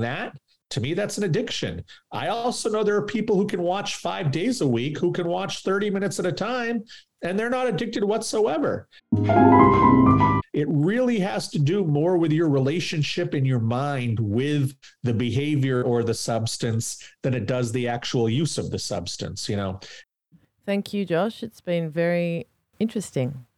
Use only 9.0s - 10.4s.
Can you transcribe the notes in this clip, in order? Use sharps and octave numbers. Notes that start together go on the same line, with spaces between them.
G#2
F5
G#3 C4 F4 G#5
A5
B5
C2 C6
C6
C3 G#3 C4 B5
G#1 D6
B5